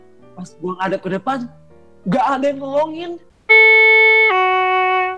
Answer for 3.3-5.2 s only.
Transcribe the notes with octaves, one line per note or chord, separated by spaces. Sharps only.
A4
F#4